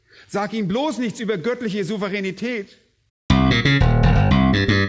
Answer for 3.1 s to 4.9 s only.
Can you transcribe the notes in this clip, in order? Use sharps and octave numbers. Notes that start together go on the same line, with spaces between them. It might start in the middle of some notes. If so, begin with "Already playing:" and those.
C2
A#2
C#3
D#1
D#1
G1
C2
G2
G2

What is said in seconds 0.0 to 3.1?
Sag ihnen bloß nichts über göttliche Souveränität,